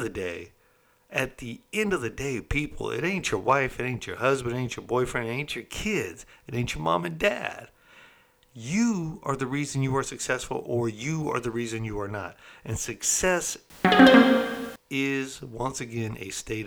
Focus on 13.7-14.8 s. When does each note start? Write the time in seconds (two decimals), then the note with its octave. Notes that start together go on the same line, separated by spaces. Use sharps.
13.85 F#3
13.92 G#4
13.99 C4
14.07 C5
14.14 A#3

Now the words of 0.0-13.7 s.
the day, at the end of the day, people, it ain't your wife, it ain't your husband, it ain't your boyfriend, it ain't your kids, it ain't your mom and dad. You are the reason you are successful, or you are the reason you are not. And success